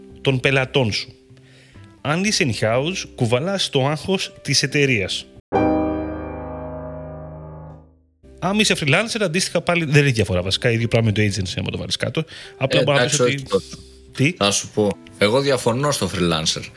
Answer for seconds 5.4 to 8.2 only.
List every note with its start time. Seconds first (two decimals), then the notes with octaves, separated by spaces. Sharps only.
5.52 G#1 D#2 G3 D#4 B4 G5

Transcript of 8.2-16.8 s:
Αν είσαι freelancer, αντίστοιχα πάλι δεν έχει διαφορά. Βασικά, ίδιο πράγμα με το agency, άμα το βάλεις κάτω. Απλά ε, μπορείς να ότι. Τι; Θα σου πω. Εγώ διαφωνώ στο freelancer.